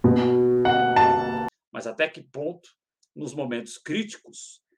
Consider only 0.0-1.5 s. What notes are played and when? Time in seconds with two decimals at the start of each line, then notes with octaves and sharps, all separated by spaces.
0.04 B2
0.65 F#5
0.96 A5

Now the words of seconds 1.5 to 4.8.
Mas até que ponto, nos momentos críticos,